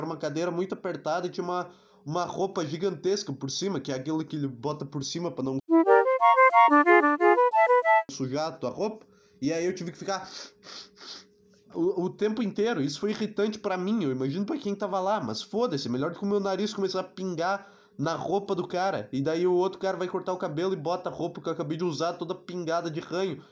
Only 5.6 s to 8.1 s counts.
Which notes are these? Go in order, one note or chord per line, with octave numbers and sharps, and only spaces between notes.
E4
G4 A#4 D5
C5
F5 A#5 C#6
C5
F5 A#5 C#6
D4
F4 G#4
D4
F4 G#4
B4
E5 A5
B4
E5 A5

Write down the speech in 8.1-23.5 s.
sujar a tua roupa, e aí eu tive que ficar o, o tempo inteiro. Isso foi irritante para mim, eu imagino para quem tava lá, mas foda-se, melhor do que o meu nariz começar a pingar na roupa do cara. E daí o outro cara vai cortar o cabelo e bota a roupa que eu acabei de usar toda pingada de ranho.